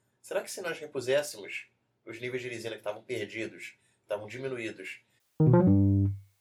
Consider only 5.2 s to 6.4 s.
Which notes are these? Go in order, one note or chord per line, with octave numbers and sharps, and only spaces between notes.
D#3
B2
F3
F#3
G2